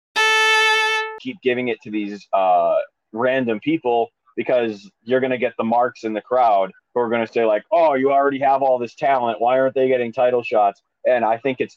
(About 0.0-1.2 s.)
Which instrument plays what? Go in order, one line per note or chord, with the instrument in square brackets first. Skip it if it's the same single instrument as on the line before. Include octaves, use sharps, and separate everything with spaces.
[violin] A4